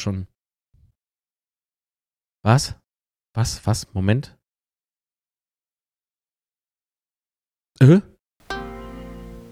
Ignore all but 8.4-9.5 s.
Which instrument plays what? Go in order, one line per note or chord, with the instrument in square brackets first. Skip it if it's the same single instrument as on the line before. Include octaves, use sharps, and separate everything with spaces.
[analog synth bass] G#1 [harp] A#2 E4 [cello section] F3 C4 [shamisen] G4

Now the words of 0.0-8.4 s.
schon. Was? Was? Was? Moment. Äh?